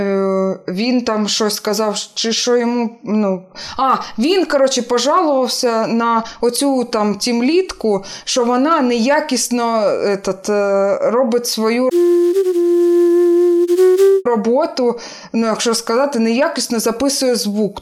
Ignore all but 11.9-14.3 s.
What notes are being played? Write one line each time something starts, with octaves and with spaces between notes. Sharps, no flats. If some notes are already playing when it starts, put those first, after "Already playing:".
F4
G4
F#4
F4
F4
F#4
G4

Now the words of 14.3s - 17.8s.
роботу, ну, якщо сказати, неякісно записує звук.